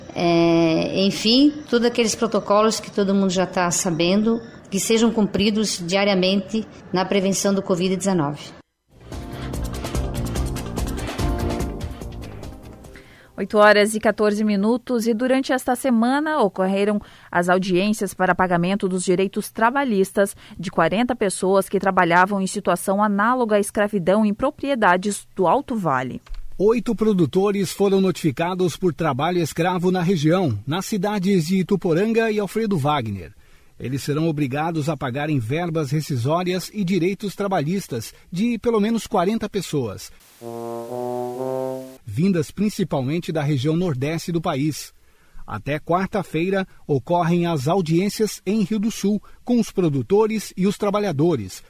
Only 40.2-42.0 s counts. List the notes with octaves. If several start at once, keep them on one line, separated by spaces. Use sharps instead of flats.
A#2
B2
C3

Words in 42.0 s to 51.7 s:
vindas principalmente da região nordeste do país. Até quarta-feira ocorrem as audiências em Rio do Sul com os produtores e os trabalhadores